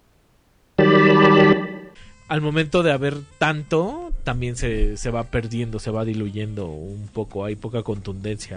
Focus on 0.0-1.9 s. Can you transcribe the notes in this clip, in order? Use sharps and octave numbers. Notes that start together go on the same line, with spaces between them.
D#3 F#3 G3 G4 A5 B5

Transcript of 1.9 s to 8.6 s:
al momento de haber tanto, también se, se va perdiendo, se va diluyendo un poco, hay poca contundencia.